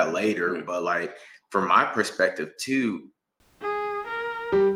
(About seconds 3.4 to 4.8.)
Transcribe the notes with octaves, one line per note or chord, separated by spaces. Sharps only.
G#4
A#4
G3 G4